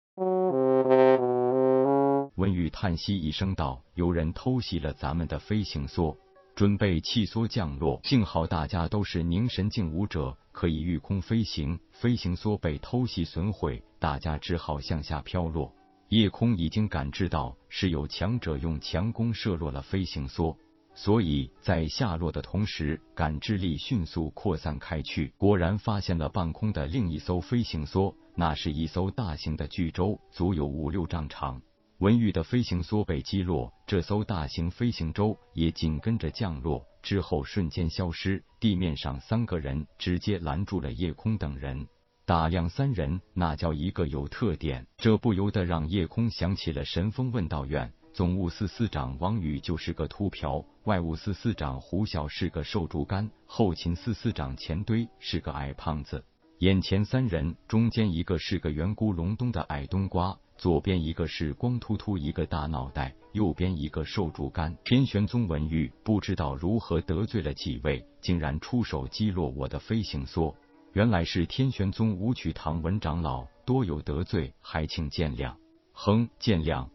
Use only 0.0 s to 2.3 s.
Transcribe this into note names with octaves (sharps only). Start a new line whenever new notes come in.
F#3
C3
C3
B2
C3
C#3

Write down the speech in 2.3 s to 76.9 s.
温玉叹息一声道：“有人偷袭了咱们的飞行梭，准备弃梭降落。幸好大家都是凝神境武者，可以御空飞行。飞行梭被偷袭损毁，大家只好向下飘落。夜空已经感知到是有强者用强弓射落了飞行梭。”所以在下落的同时，感知力迅速扩散开去，果然发现了半空的另一艘飞行梭。那是一艘大型的巨舟，足有五六丈长。文玉的飞行梭被击落，这艘大型飞行舟也紧跟着降落，之后瞬间消失。地面上三个人直接拦住了夜空等人。打量三人，那叫一个有特点，这不由得让夜空想起了神风问道院。总务司司长王宇就是个秃瓢，外务司司长胡晓是个瘦竹竿，后勤司司长钱堆是个矮胖子。眼前三人中间一个是个圆咕隆咚的矮冬瓜，左边一个是光秃秃一个大脑袋，右边一个瘦竹竿。天玄宗文玉不知道如何得罪了几位，竟然出手击落我的飞行梭。原来是天玄宗武曲堂文长老，多有得罪，还请见谅。哼，见谅！